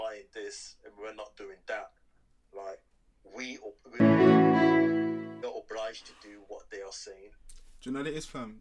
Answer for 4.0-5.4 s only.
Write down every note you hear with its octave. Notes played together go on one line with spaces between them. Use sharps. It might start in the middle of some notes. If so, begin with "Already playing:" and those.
Already playing: A2 E3 A3 C#4
F#4
E4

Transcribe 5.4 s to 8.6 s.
are obliged to do what they are saying. Do you know what it is, fam?